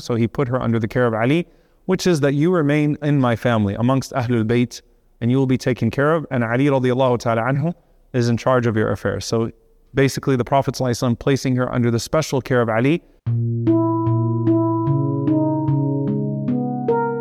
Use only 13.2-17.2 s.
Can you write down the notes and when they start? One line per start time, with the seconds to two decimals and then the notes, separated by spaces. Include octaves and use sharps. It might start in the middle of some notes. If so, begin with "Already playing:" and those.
13.27 A#2
13.67 E4
14.07 A#2
14.47 E4
14.87 C#3
15.27 D#4
15.68 C#3
16.08 G#3
16.48 B3
16.88 A#4